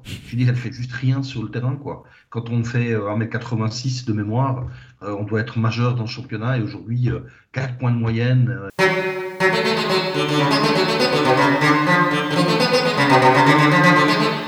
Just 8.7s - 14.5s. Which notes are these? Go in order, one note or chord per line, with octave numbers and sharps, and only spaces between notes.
F#3
F#3
A3
A3
G#3
F#3
D3
D3
C#3
G#3
A3
F#3
A3
B3
D3
B2
C#3
D3
F3
D3
D3
F3
A3
B3
B3
G#3
C#3
B2
B2
C#3
D3
D3
F3
F3
D3
G#3
A3